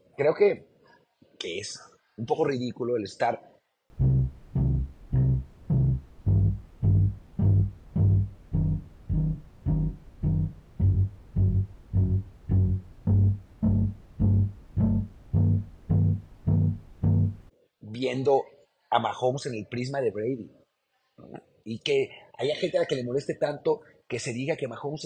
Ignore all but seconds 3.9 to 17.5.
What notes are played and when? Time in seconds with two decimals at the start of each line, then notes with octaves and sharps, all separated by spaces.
3.99 C2 C3 D#3 F#3
4.55 C2 C3 D#3 F#3
5.13 C2 C3 D#3 F#3
5.70 C2 C3 D#3 F#3
6.27 A1 G2 D#3 G3
6.83 A1 G2 D#3 G3
7.39 A1 G2 D#3 G3
7.96 A1 G2 D#3 G3
8.53 F#1 F#2 D#3
9.10 F#1 F#2 D#3
9.66 F#1 F#2 D#3
10.23 F#1 F#2 D#3
10.80 G1 F#2 F#3
11.36 G1 F#2 F#3
11.93 G1 F#2 F#3
12.49 G1 F#2 F#3
13.07 G1 G2 F#3 A3
13.63 G1 G2 F#3 A3
14.20 G1 G2 F#3 A3
14.77 G1 G2 F#3 A3
15.33 G2 D#3 F#3 A#3
15.89 G2 D#3 F#3 A#3
16.47 G2 D#3 F#3 A#3
17.03 G2 D#3 F#3 A#3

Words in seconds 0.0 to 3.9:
creo que que es un poco ridículo el estar